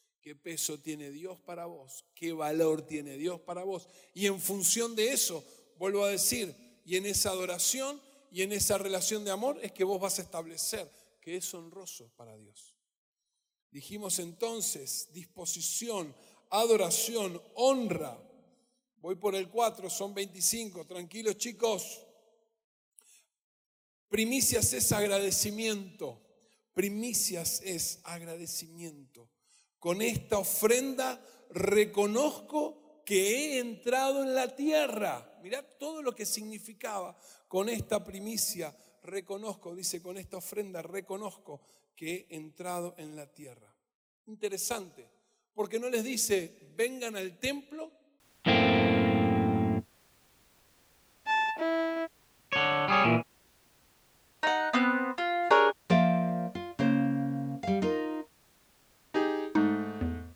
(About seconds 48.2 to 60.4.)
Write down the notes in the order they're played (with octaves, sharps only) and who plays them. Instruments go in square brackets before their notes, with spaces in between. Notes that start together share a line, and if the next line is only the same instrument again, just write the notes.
[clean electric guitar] F#2 A2 A3 A#3 C4
[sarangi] A5
E4
[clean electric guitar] D3 C#5
G3 G#4 C#5
A#2 E3
[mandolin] D#4 F#5
B3 C4 F#6
F4
D4 G#4 A#4 C#5
[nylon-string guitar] F3 A#3 C5 D5 E5 F5
F4
C#3 A#3 C5
G3 F5
D#4 F4 A#4
[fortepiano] D#4 G4 G#4
[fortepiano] G#2 A3 [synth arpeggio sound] D#4
[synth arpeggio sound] E2